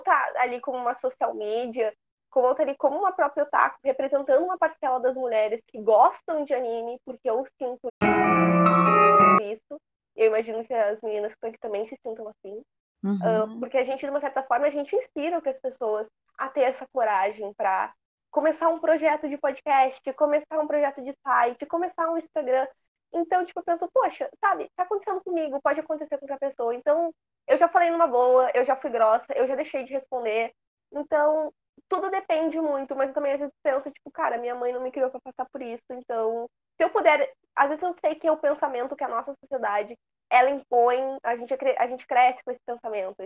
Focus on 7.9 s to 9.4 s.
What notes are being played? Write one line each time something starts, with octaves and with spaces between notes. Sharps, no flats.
G#3 E4 F#5
F3 E4 D5
C#6 E6
G4 G#4 D5 D#5 G#5
G3 F#4 C#5 E5